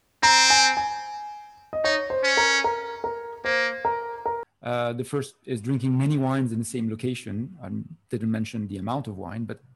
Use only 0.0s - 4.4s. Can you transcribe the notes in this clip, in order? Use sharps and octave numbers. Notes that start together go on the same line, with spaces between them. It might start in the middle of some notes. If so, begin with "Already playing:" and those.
C4 A#5
G#5
G#5
D#5
D#4 C#5
C5
C#4
A#4
A#4
A#4
A#3 C5
A#4
A#4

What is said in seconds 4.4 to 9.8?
Uh, the first is drinking many wines in the same location. I didn't mention the amount of wine, but